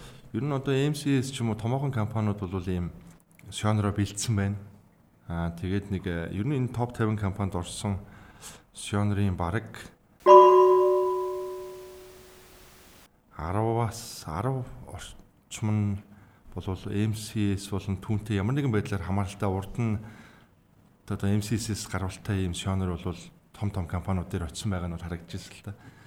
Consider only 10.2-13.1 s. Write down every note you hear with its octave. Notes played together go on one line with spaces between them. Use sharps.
F#4 D5 B5 D6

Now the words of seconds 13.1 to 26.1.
10-аас 10 орчим нь бол MCS болон түүнтэй ямар нэгэн байдлаар хамааралтай урд нь одоо MCS-с гарвалтай ийм SEO-нор бол том том компаниуд дээр очисон байгаа нь харагдчихсэн л та.